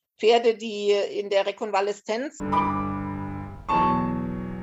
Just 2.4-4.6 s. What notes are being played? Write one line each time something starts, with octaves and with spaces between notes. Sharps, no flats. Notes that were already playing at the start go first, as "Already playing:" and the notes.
Already playing: G1 G2 D3
B5 D6
E2 B2 F#3 A5 C#6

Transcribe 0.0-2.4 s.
Pferde, die in der Rekonvaleszenz